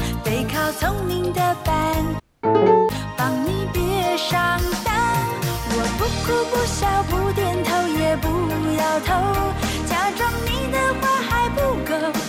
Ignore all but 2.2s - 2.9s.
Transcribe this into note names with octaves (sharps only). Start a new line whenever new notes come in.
A2 A4
G#4
F#3 A4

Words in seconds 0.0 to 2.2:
得靠聪明的伴